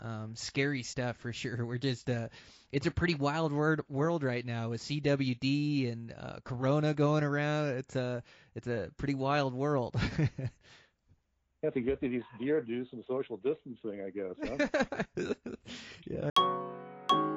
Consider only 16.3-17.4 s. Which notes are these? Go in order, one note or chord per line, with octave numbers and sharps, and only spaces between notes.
C#3 F#3 B3 F#4 C#6
D#3 G#3 C#4 F#4 C#6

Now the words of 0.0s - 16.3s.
Um, scary stuff for sure. We're just uh, it's a pretty wild word, world right now with CWD and uh, Corona going around. It's a it's a pretty wild world. have to get to these deer do some social distancing, I guess. Huh? yeah,